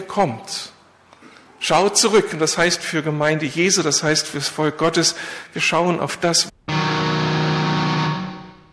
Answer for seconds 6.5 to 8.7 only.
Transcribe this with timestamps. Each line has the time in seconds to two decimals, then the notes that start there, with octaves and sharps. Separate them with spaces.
6.69 D#3 F#3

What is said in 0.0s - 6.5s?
kommt. Schaut zurück. Und das heißt für Gemeinde Jesu, das heißt fürs Volk Gottes, wir schauen auf das,